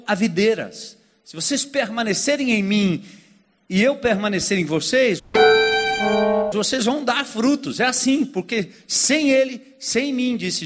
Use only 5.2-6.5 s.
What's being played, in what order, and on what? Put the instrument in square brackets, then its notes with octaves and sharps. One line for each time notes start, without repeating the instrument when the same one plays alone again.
[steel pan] A4 F#5 [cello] G5
[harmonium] G#3 A3